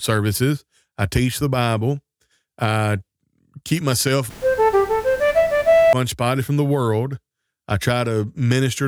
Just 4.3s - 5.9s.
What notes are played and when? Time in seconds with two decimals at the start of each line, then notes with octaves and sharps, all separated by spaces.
4.43 C5
4.58 A4
4.73 G4
4.89 A4
5.04 C5
5.20 D5
5.35 E5
5.50 D5
5.66 E5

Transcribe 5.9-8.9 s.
unspotted from the world. I try to minister